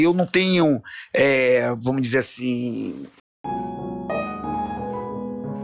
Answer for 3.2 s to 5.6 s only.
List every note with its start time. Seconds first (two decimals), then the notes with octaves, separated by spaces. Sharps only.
3.44 C#2 B2 F#3 C#4 G#5
3.76 C#2 B2 F#3 C#4
4.09 D#2 D#3 G#3 D#5
4.26 F#5
4.43 D#2 D#3 G#3 G#5
4.54 G#5
4.66 G#5
4.77 B2 G#3 B3 G#5
4.93 B5
5.09 B2 G#3 B3
5.44 C#3 G#3 C#4